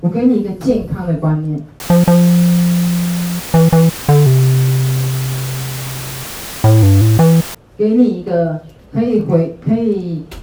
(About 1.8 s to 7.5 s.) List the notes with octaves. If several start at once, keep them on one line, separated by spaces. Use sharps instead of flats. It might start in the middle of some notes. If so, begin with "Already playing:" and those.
F3
F3
E3
E3
D3
C3
A2
G2
A2
E3